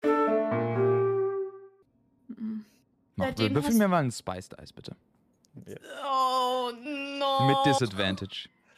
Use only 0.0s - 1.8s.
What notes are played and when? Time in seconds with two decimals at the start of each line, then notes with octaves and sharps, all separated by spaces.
0.04 D4 A4
0.27 A3
0.51 A#2
0.75 A#2 G4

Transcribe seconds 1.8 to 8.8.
Mhm. Mach, würfel hast- mir mal einen Spiced Ice, bitte. Oh no. Mit Disadvantage.